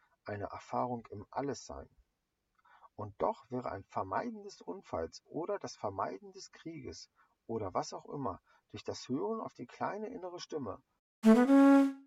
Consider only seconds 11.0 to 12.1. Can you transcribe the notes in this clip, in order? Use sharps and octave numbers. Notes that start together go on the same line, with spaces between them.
A3
B3
C#4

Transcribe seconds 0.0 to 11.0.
eine Erfahrung im Allessein. Und doch wäre ein Vermeiden des Unfalls oder das Vermeiden des Krieges oder was auch immer durch das Hören auf die kleine innere Stimme